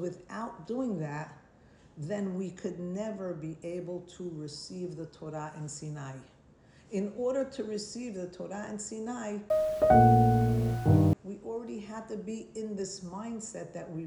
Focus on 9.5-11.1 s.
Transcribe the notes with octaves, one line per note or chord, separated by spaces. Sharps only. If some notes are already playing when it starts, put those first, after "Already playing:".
Already playing: D#5
D#5
A#1 A#2 A3 F#5
G2 D#3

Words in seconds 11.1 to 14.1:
we already had to be in this mindset that we